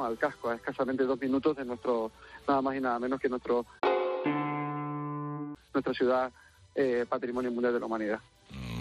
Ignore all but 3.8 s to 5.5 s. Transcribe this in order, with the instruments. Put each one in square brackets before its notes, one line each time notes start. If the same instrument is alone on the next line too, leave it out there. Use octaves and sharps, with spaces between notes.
[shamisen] F#4 G#4 C5
[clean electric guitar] D3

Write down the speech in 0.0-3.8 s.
al casco, a escasamente dos minutos de nuestro, nada más y nada menos que nuestro,